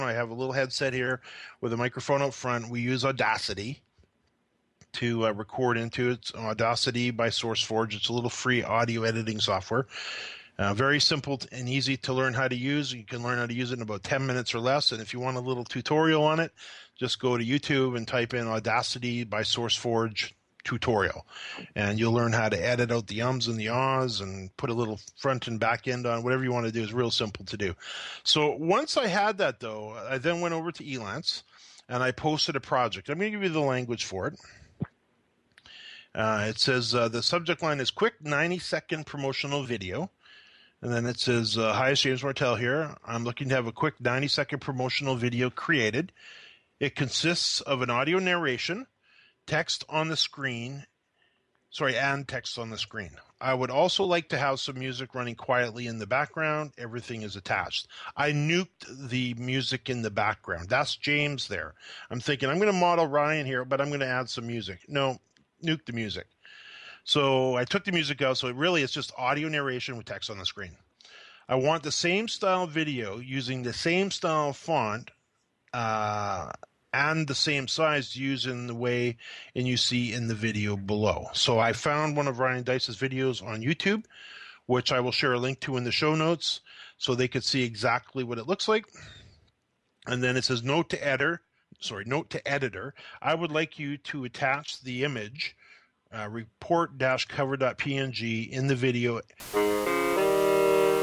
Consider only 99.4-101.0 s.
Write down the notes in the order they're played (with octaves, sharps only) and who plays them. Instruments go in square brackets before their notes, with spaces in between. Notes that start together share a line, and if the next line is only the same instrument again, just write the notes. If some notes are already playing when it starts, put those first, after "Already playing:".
[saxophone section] G#2
C#3 F3
D#3 G3